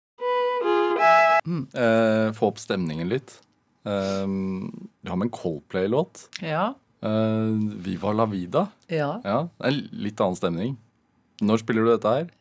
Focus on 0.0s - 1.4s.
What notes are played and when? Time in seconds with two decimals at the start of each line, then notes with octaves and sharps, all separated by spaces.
0.21 B4
0.62 F4 G#4
0.98 E5 G#5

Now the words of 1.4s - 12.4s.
Mm. få opp stemningen litt. Vi har med en Coldplay-låt. Ja. Viva la vida. Ja. ja. Er litt annen stemning. Når spiller du dette her?